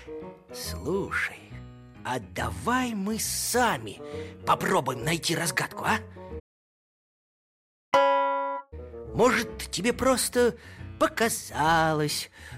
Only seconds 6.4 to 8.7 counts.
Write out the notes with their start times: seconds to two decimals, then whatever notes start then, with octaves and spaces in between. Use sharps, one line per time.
7.94 C#4 B5